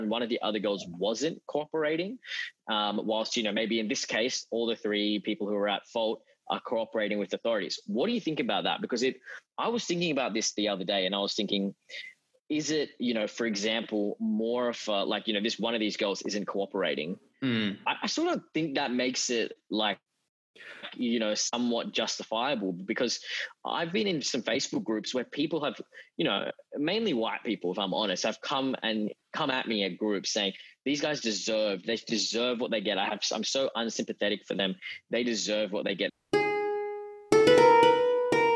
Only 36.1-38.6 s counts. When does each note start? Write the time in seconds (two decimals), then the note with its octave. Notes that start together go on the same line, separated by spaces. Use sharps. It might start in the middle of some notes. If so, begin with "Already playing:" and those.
36.33 G#4
37.32 A4
37.47 B4
37.58 A#4
37.83 B4
38.32 A#4